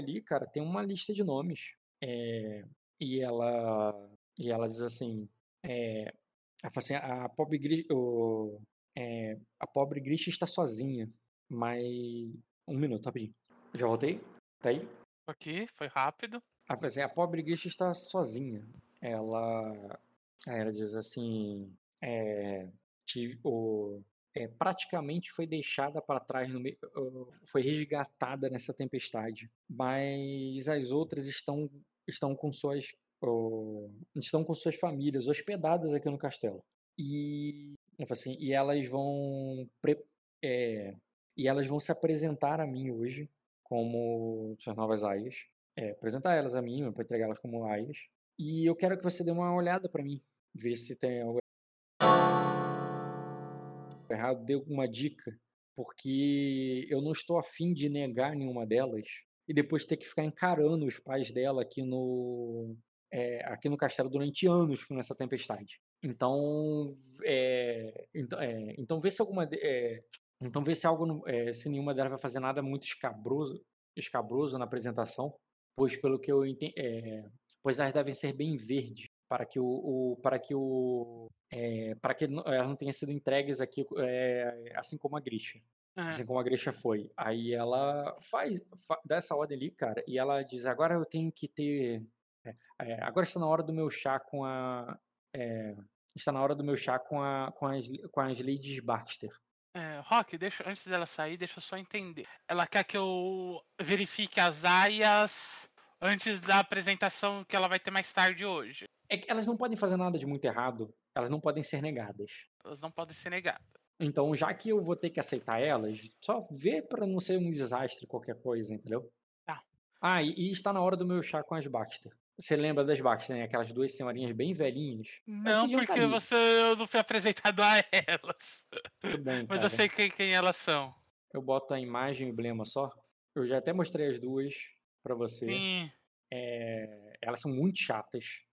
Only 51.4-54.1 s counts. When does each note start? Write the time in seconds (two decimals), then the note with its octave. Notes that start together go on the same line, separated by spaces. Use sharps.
52.01 C#2 D3 F3 A3 E5 C#6